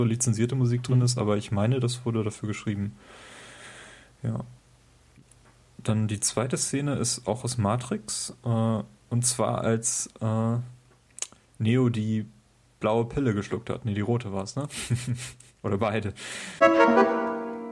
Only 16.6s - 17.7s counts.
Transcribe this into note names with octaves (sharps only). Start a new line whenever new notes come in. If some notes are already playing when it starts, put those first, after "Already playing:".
E4 C#5 E5
A#4 C#5
A#3
G4 B4